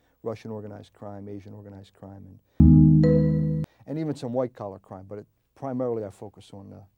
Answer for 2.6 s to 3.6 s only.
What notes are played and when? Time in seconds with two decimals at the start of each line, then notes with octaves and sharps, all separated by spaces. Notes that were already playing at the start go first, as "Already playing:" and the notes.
Already playing: D#2 D#3 G#3 B3 D#4
3.04 B4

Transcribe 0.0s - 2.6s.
Russian organized crime, Asian organized crime, and,